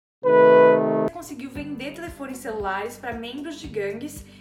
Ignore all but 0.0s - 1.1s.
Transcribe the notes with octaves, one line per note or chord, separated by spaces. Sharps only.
C3 D#3 A3 B4